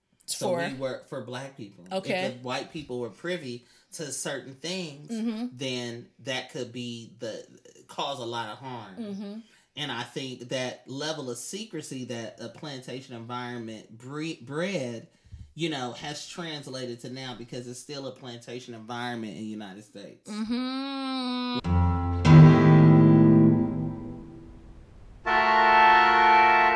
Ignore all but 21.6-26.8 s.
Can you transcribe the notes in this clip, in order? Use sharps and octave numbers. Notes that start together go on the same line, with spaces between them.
F2
A2 D#3 G#3 B3 E4 G4
A3 F4 F#4 A#4 E5 A5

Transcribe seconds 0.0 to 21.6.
So For we were for black people. Okay. If the white people were privy to certain things, Mm-hmm. then that could be the cause a lot of harm. Mm-hmm. And I think that level of secrecy that a plantation environment bre- bred, you know, has translated to now because it's still a plantation environment in the United States. mm-hmm.